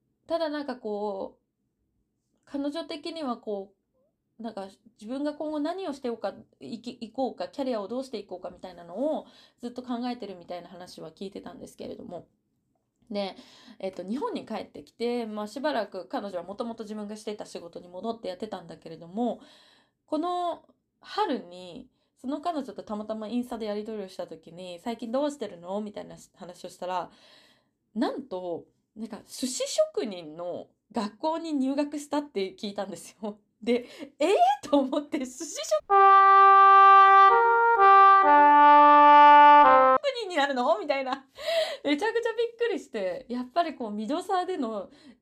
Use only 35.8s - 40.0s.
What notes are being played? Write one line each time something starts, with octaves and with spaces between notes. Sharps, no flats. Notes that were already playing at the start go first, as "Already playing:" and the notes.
G4
A#4
G4
D4
C4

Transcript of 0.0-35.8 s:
ただなんかこう、彼女的にはこう、なんか自分が今後何をしておか、いき、いこうか、キャリアをどうしていこうかみたいなのをずっと考えてるみたいな話は聞いてたんですけれども。で、えっと、日本に帰ってきて、まあしばらく彼女はもともと自分がしていた仕事に戻ってやってたんだけれども、この春に、その彼女とたまたまインスタでやり取りをした時に、最近どうしてるの？みたいな話をしたら、なんと、なんか寿司職人の学校に入学したって聞いたんですよ。で、ええー、と思って寿司職